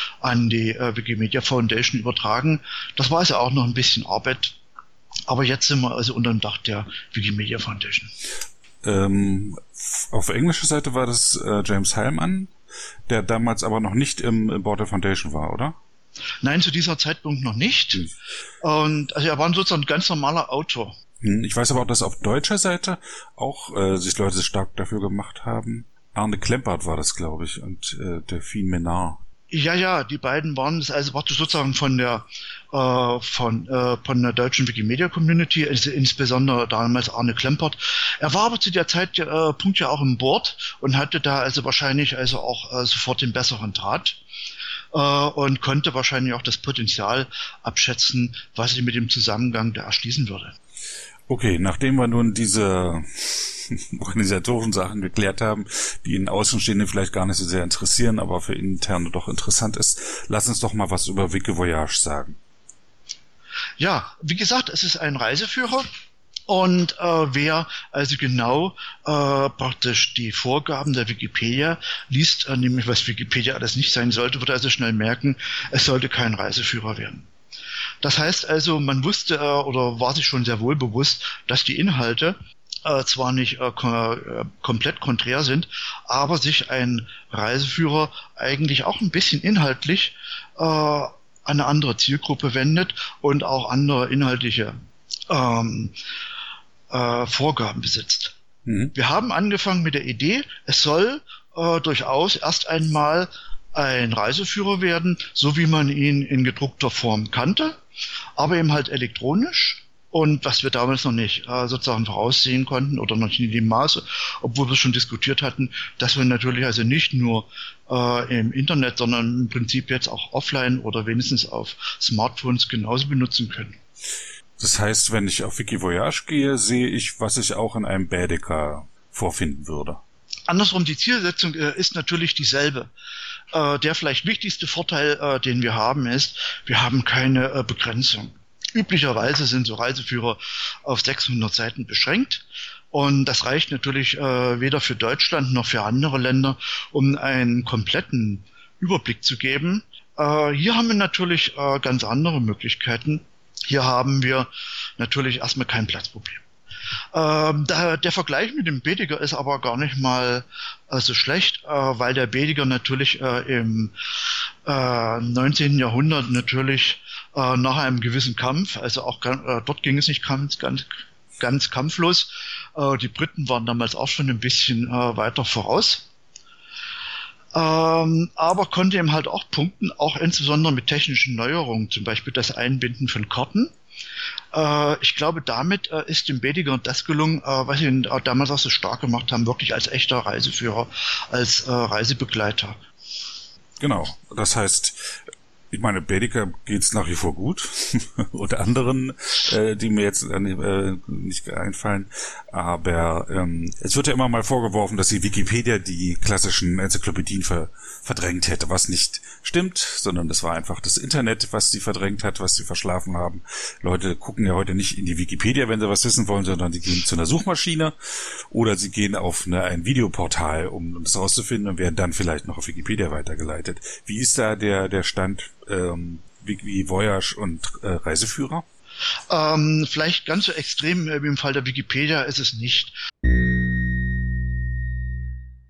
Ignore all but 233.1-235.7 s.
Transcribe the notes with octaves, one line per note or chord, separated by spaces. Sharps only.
B1 A#6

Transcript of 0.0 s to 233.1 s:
an die äh, Wikimedia Foundation übertragen. Das war also auch noch ein bisschen Arbeit, aber jetzt sind wir also unter dem Dach der Wikimedia Foundation. Ähm, auf englischer Seite war das äh, James Heilmann, der damals aber noch nicht im Board der Foundation war, oder? Nein, zu dieser Zeitpunkt noch nicht. Hm. Und also er war sozusagen ein ganz normaler Autor. Hm, ich weiß aber auch, dass auf deutscher Seite auch äh, sich Leute stark dafür gemacht haben. Arne Klempert war das, glaube ich, und äh, Delphine Menard. Ja, ja, die beiden waren das also praktisch sozusagen von der äh, von äh, von der deutschen Wikimedia Community, also insbesondere damals Arne Klempert. Er war aber zu der Zeit äh, Punkt ja auch im Board und hatte da also wahrscheinlich also auch äh, sofort den besseren Draht äh, und konnte wahrscheinlich auch das Potenzial abschätzen, was sich mit dem Zusammengang da erschließen würde. Okay, nachdem wir nun diese organisatorischen Sachen geklärt haben, die in Außenstehenden vielleicht gar nicht so sehr interessieren, aber für Interne doch interessant ist, lass uns doch mal was über Wikivoyage sagen. Ja, wie gesagt, es ist ein Reiseführer. Und äh, wer also genau äh, praktisch die Vorgaben der Wikipedia liest, äh, nämlich was Wikipedia alles nicht sein sollte, wird also schnell merken, es sollte kein Reiseführer werden. Das heißt also, man wusste äh, oder war sich schon sehr wohl bewusst, dass die Inhalte äh, zwar nicht äh, kom äh, komplett konträr sind, aber sich ein Reiseführer eigentlich auch ein bisschen inhaltlich äh, an eine andere Zielgruppe wendet und auch andere inhaltliche ähm, äh, Vorgaben besitzt. Mhm. Wir haben angefangen mit der Idee, es soll äh, durchaus erst einmal ein Reiseführer werden, so wie man ihn in gedruckter Form kannte, aber eben halt elektronisch. Und was wir damals noch nicht äh, sozusagen voraussehen konnten oder noch nicht in dem Maße, obwohl wir schon diskutiert hatten, dass wir natürlich also nicht nur äh, im Internet, sondern im Prinzip jetzt auch offline oder wenigstens auf Smartphones genauso benutzen können. Das heißt, wenn ich auf Wikivoyage gehe, sehe ich, was ich auch in einem Baedeker vorfinden würde. Andersrum, die Zielsetzung äh, ist natürlich dieselbe. Äh, der vielleicht wichtigste Vorteil, äh, den wir haben, ist, wir haben keine äh, Begrenzung. Üblicherweise sind so Reiseführer auf 600 Seiten beschränkt. Und das reicht natürlich äh, weder für Deutschland noch für andere Länder, um einen kompletten Überblick zu geben. Äh, hier haben wir natürlich äh, ganz andere Möglichkeiten. Hier haben wir natürlich erstmal kein Platzproblem. Ähm, da, der Vergleich mit dem Bediger ist aber gar nicht mal äh, so schlecht, äh, weil der Bediger natürlich äh, im äh, 19. Jahrhundert natürlich äh, nach einem gewissen Kampf, also auch äh, dort ging es nicht ganz, ganz, ganz kampflos. Äh, die Briten waren damals auch schon ein bisschen äh, weiter voraus. Ähm, aber konnte eben halt auch punkten, auch insbesondere mit technischen Neuerungen, zum Beispiel das Einbinden von Karten äh, ich glaube, damit äh, ist dem Bediger das gelungen, äh, was ihn damals auch so stark gemacht haben, wirklich als echter Reiseführer, als Reisebegleiter. Genau. Das heißt, ich meine, Baedeker geht's nach wie vor gut. Unter anderen, äh, die mir jetzt äh, nicht einfallen. Aber ähm, es wird ja immer mal vorgeworfen, dass die Wikipedia die klassischen Enzyklopädien ver verdrängt hätte, was nicht stimmt, sondern das war einfach das Internet, was sie verdrängt hat, was sie verschlafen haben. Leute gucken ja heute nicht in die Wikipedia, wenn sie was wissen wollen, sondern sie gehen zu einer Suchmaschine oder sie gehen auf eine, ein Videoportal, um das rauszufinden und werden dann vielleicht noch auf Wikipedia weitergeleitet. Wie ist da der, der Stand ähm, wie, wie Voyage und äh, Reiseführer? Ähm, vielleicht ganz so extrem wie im Fall der Wikipedia ist es nicht.